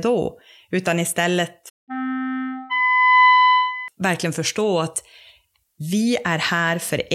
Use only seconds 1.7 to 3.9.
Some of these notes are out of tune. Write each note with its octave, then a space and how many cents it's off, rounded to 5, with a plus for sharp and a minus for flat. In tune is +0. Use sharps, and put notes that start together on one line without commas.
C4 -15
B5 +30